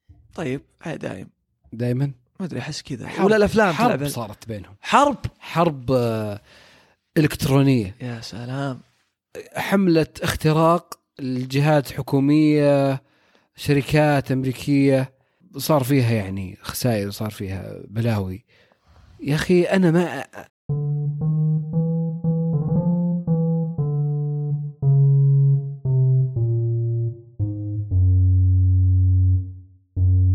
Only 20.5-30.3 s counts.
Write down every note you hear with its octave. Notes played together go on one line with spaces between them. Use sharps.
D3
D#3
E3
E3
D3
D#3
E3
F3
E3
D3
C#3
C3
A#2
G#2
F#2
F#2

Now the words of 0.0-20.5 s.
طيب هاي دايم. دائما ما أدري أحس كذا. ولا الأفلام حرب تلعب. صارت بينهم. حرب؟ حرب آه، إلكترونية. يا سلام. حملة اختراق الجهات حكومية شركات أمريكية صار فيها يعني خسائر صار فيها بلاوي. يا أخي أنا ما